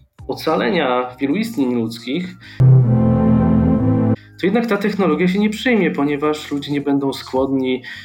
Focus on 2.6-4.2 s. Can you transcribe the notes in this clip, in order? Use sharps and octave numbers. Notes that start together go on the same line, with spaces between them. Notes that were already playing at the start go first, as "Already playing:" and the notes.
Already playing: C3 E3
E2 B2 A3 C4
A2 E3 A3 C4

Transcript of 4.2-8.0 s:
to jednak ta technologia się nie przyjmie, ponieważ ludzie nie będą skłonni